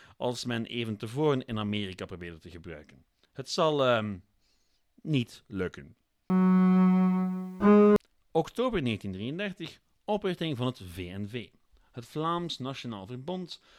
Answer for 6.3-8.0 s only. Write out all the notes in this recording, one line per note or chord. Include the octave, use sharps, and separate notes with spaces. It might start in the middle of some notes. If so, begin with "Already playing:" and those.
Already playing: F#3
G#3